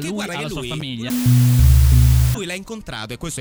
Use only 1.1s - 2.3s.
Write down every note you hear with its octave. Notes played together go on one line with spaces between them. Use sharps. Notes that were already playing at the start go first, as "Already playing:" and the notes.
Already playing: B3
B2
C#2
B2